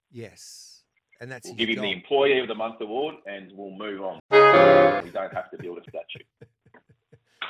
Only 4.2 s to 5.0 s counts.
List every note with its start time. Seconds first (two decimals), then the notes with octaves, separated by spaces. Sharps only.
4.33 C#3 D#4 G#4
4.53 G2 C3 E3 F4 C#5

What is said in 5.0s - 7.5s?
We don't have to build a statue.